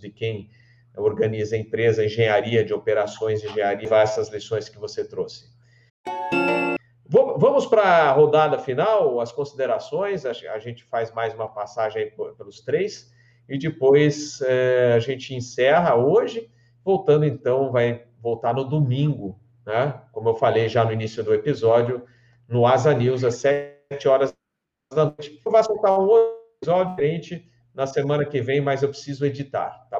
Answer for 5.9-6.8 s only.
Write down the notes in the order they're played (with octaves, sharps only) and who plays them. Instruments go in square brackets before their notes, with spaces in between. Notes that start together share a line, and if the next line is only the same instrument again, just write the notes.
[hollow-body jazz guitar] F#4 [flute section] C#5 A5
[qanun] F3 C#4 [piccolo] E7
[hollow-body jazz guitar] D4 A#4 D5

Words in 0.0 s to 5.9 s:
de quem organiza a empresa, engenharia de operações, engenharia, essas lições que você trouxe.